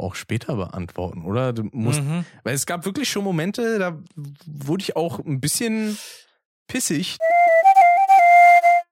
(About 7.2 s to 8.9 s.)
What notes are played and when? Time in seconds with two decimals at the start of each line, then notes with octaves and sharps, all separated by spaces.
7.21 E5
7.31 F5
7.48 E5
7.64 G5
7.75 G5
7.81 F5
7.97 G5
8.08 G5
8.19 F5
8.62 F5